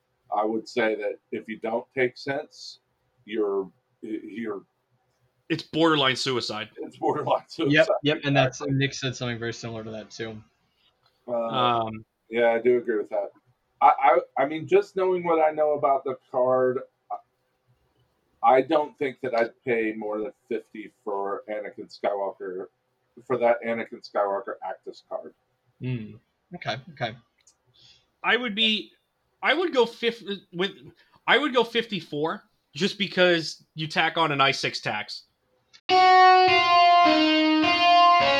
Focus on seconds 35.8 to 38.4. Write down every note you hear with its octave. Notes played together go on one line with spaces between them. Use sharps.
F#4
F4
D#4
F4
C#4